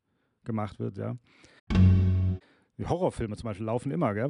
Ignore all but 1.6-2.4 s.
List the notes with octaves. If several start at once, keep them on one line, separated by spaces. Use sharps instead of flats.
F#2 F#3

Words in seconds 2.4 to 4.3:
Horrorfilme zum Beispiel laufen immer, gell?